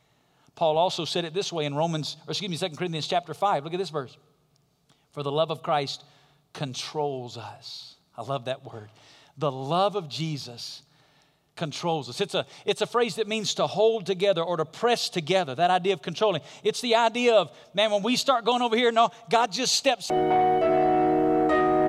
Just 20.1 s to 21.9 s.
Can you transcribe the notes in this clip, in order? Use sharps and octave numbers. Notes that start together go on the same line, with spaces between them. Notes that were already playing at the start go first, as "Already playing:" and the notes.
Already playing: D#3 A#3 D#4 F#4 F#5
F#5
D#3 A#3 D#4 F#4 E5
D#3 A#3 D#4 F#4 D#5